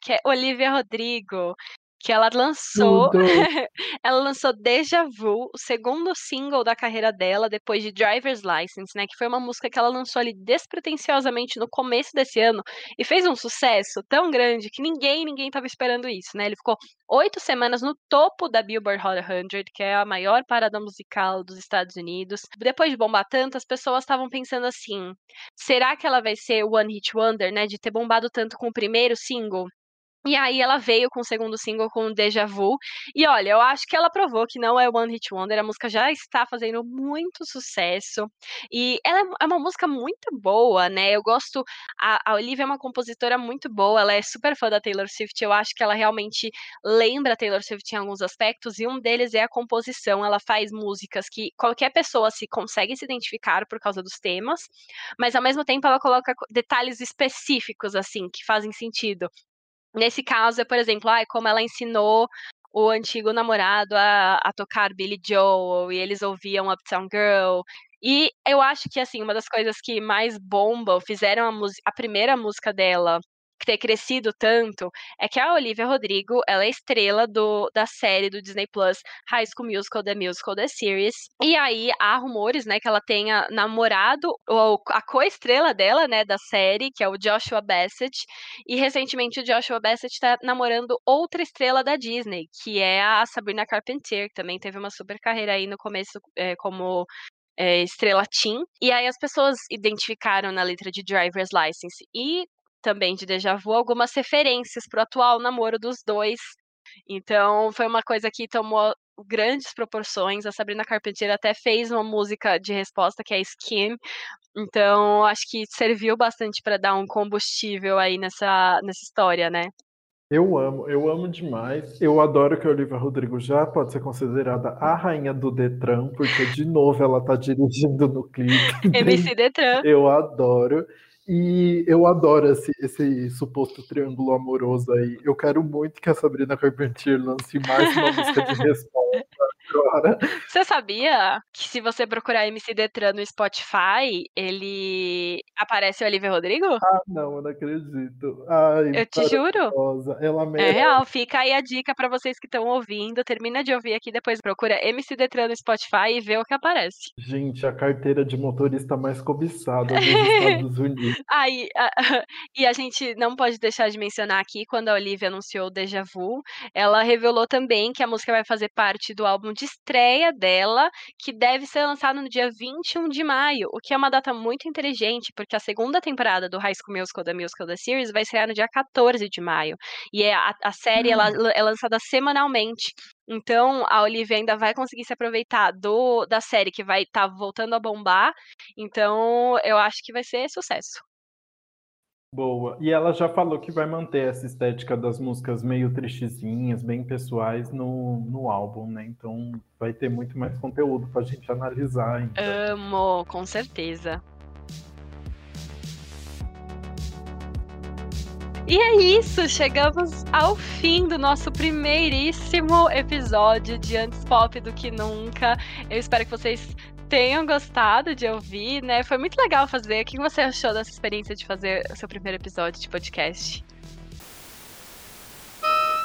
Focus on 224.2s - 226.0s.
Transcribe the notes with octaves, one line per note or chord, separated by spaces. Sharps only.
D#5 E6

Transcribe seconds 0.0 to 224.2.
Que é Olivia Rodrigo que ela lançou, ela lançou Deja Vu, o segundo single da carreira dela depois de Driver's License, né, que foi uma música que ela lançou ali despretensiosamente no começo desse ano e fez um sucesso tão grande que ninguém, ninguém estava esperando isso, né? Ele ficou oito semanas no topo da Billboard Hot 100, que é a maior parada musical dos Estados Unidos. Depois de bombar tanto, as pessoas estavam pensando assim: será que ela vai ser One Hit Wonder, né, de ter bombado tanto com o primeiro single? E aí ela veio com o segundo single com Deja Vu. E olha, eu acho que ela provou que não é One Hit Wonder. A música já está fazendo muito sucesso. E ela é, é uma música muito boa, né? Eu gosto. A, a Olivia é uma compositora muito boa. Ela é super fã da Taylor Swift. Eu acho que ela realmente lembra a Taylor Swift em alguns aspectos. E um deles é a composição. Ela faz músicas que qualquer pessoa se consegue se identificar por causa dos temas. Mas ao mesmo tempo ela coloca detalhes específicos, assim, que fazem sentido. Nesse caso, é, por exemplo, ah, como ela ensinou o antigo namorado a, a tocar Billy Joel e eles ouviam Uptown Girl. E eu acho que, assim, uma das coisas que mais bombam, fizeram a, a primeira música dela ter crescido tanto é que a Olivia Rodrigo, ela é estrela do, da série do Disney Plus High School Musical, The Musical, The Series. E aí há rumores, né, que ela tenha namorado ou a co-estrela dela, né, da série, que é o Joshua Bassett. E recentemente o Joshua Bassett tá namorando outra estrela da Disney, que é a Sabrina Carpenter, que também teve uma super carreira aí no começo é, como é, estrela teen. E aí as pessoas identificaram na letra de Driver's License e também de Deja Vu algumas referências pro atual namoro dos dois. Então, foi uma coisa que tomou grandes proporções. A Sabrina Carpenter até fez uma música de resposta que é Skin. Então, acho que serviu bastante para dar um combustível aí nessa, nessa história, né? Eu amo, eu amo demais. Eu adoro que a Olivia Rodrigo já pode ser considerada a rainha do Detran, porque de novo ela tá dirigindo no clipe. MC Detran. Eu adoro. E eu adoro esse, esse suposto triângulo amoroso aí. Eu quero muito que a Sabrina Carpentier lance mais uma música de resposta Você sabia que se você procurar MC Detran no Spotify, ele aparece o Olivia Rodrigo? Ah, não, eu não acredito. Ai, eu te juro. Ela É real, fica aí a dica para vocês que estão ouvindo. Termina de ouvir aqui, depois procura MC Detran no Spotify e vê o que aparece. Gente, a carteira de motorista mais cobiçada dos Estados Unidos. Aí, e a gente não pode deixar de mencionar aqui, quando a Olivia anunciou o Deja Vu, ela revelou também que a música vai fazer parte do álbum de estreia dela, que deve ser lançado no dia 21 de maio, o que é uma data muito inteligente, porque a segunda temporada do High School Musical da Musical da Series vai ser no dia 14 de maio. E é a, a série ela, hum. é lançada semanalmente. Então, a Olivia ainda vai conseguir se aproveitar do da série que vai estar tá voltando a bombar. Então, eu acho que vai ser sucesso. Boa. E ela já falou que vai manter essa estética das músicas meio tristezinhas, bem pessoais no, no álbum, né? Então vai ter muito mais conteúdo pra gente analisar. Então. Amo, com certeza. E é isso, chegamos ao fim do nosso primeiríssimo episódio de Antes Pop do que Nunca. Eu espero que vocês tenham gostado de ouvir, né? Foi muito legal fazer. O que você achou dessa experiência de fazer o seu primeiro episódio de podcast?